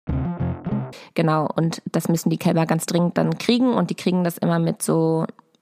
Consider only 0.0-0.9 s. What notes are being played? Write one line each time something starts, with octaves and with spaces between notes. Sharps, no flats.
D2 C3 E3
F3
F2 C3 F3
F3
C3 G#3